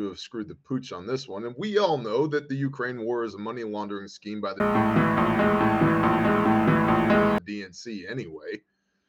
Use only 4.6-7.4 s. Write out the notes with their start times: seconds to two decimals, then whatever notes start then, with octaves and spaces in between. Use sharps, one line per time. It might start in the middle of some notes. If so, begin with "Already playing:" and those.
Already playing: A#1 G#3
4.75 A2
4.96 E3
5.17 A#1
5.39 G#3
5.60 A2
5.81 E3
6.03 A#1
6.25 G#3
6.45 A2
6.68 E3
6.88 A#1
7.10 G#3